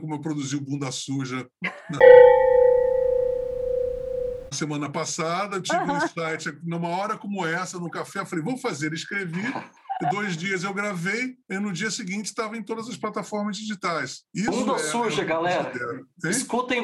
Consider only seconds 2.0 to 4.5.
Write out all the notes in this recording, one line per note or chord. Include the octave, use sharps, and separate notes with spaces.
B4 C5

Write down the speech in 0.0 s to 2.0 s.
como eu produzi o Bunda Suja na